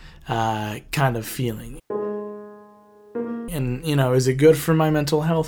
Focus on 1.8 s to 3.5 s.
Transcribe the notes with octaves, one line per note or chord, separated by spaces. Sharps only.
G#3
A#3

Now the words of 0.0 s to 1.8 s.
uh, kind of feeling.